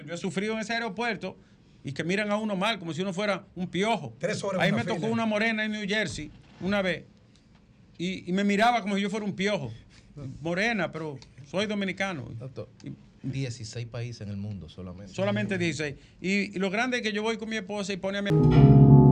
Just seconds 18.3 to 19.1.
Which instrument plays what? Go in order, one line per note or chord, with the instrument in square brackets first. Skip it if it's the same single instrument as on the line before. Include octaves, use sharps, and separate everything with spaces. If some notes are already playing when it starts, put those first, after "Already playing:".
Already playing: [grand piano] D#3 G#4
B2
C#2
B2
B2